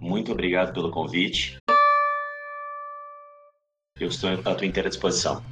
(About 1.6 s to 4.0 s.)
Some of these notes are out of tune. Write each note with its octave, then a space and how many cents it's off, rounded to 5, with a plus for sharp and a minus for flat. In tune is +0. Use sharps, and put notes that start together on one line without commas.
D5 -15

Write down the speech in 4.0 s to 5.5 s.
Eu estou à tua inteira disposição.